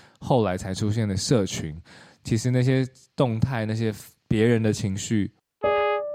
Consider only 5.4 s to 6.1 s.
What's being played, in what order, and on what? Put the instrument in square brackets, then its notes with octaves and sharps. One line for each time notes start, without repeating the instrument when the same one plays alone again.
[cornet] G#4 [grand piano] D5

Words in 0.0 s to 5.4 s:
后来才出现的社群，其实那些动态、那些别人的情绪。